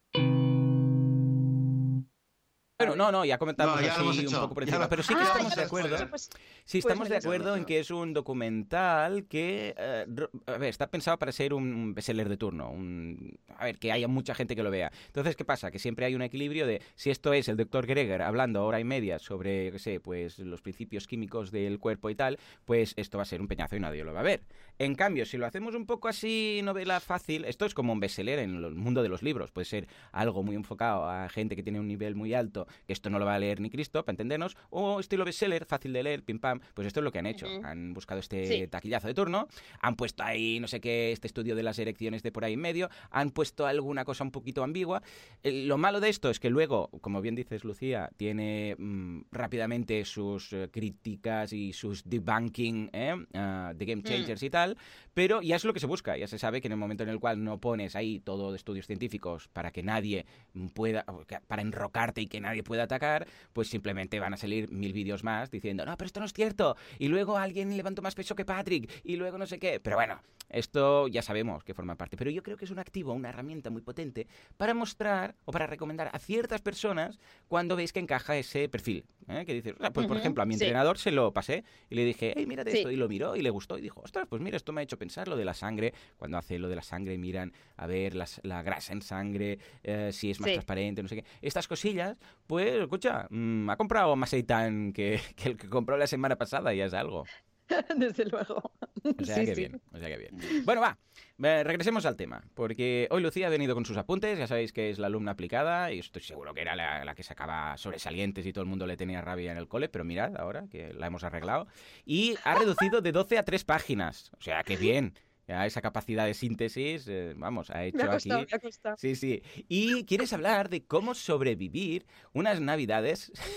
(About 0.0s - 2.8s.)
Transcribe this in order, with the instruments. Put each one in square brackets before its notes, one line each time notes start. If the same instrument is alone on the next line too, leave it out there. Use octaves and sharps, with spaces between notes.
[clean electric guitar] C3 D#3 B4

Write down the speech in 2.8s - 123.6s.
Bueno, no, no, ya comentamos No, ya así hemos un hecho, poco por encima, pero sí que Ah, estamos de acuerdo. pues- Sí, Pues estamos de acuerdo en que es un documental que eh, a ver, está pensado para ser un bestseller de turno, un, a ver, que haya mucha gente que lo vea. Entonces, ¿qué pasa? Que siempre hay un equilibrio de si esto es el doctor Greger hablando hora y media sobre, yo qué sé, pues los principios químicos del cuerpo y tal, pues esto va a ser un peñazo y nadie lo va a ver. En cambio, si lo hacemos un poco así, novela fácil, esto es como un bestseller en el mundo de los libros, puede ser algo muy enfocado a gente que tiene un nivel muy alto, que esto no lo va a leer ni Cristo, para entendernos, o estilo bestseller, fácil de leer, pim pam, pues esto es lo que han hecho. Han buscado este Sí. taquillazo de turno, han puesto ahí, no sé qué, este estudio de las erecciones de por ahí en medio, han puesto alguna cosa un poquito ambigua. Eh, Lo malo de esto es que luego, como bien dices, Lucía, tiene mm, rápidamente sus eh, críticas y sus debunking ¿eh? Ah, de Game Changers y tal, pero ya es lo que se busca, ya se sabe que en el momento en el cual no pones ahí todo estudios científicos para que nadie pueda, para enrocarte y que nadie pueda atacar, pues simplemente van a salir mil vídeos más diciendo, no, pero esto no es cierto, y luego alguien levantó más peso que Patrick, y luego no sé qué, pero bueno, esto ya sabemos que forma parte, pero yo creo que es un activo, una herramienta muy potente para mostrar o para recomendar a ciertas personas cuando veis que encaja ese perfil, ¿eh? que dices, "Ah, pues por ejemplo, a mi sí. entrenador se lo pasé y le dije, hey, mírate Sí. esto, y lo miró y le gustó y dijo, ostras, pues mira, esto me ha hecho pensar lo de la sangre, cuando hace lo de la sangre miran a ver las- la grasa en sangre, eh, si es más Sí. transparente, no sé qué, estas cosillas, pues escucha, mm, ha comprado más seitan que, que el que compró la semana pasada, ya es algo. Desde luego. O sea Sí, que sí. bien, o sea que bien. Bueno, va, eh, regresemos al tema, porque hoy Lucía ha venido con sus apuntes, ya sabéis que es la alumna aplicada y estoy seguro que era la, la que sacaba sobresalientes y todo el mundo le tenía rabia en el cole, pero mirad ahora que la hemos arreglado. Y ha reducido de 12 a 3 páginas, o sea que bien. Ya esa capacidad de síntesis, eh, vamos, ha hecho Me ha costado, aquí... me ha costado. Sí, sí. Y quieres hablar de cómo sobrevivir unas navidades